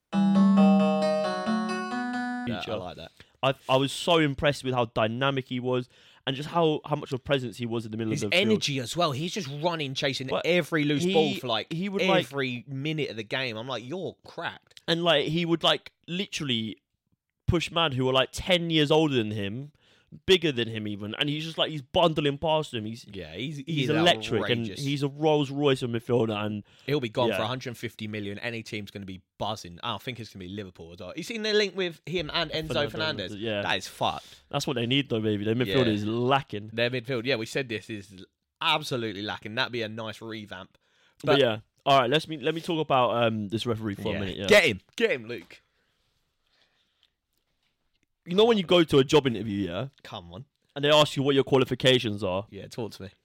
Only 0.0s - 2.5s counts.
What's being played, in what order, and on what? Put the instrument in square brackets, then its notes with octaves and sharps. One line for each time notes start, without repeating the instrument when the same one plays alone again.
[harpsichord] E3 [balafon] G3
[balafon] G3 [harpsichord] A3
[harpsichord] D#3 [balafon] G3
[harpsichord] D#3
D#4
F#3
[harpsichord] F#3 [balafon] A3
[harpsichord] F#4
B3
B3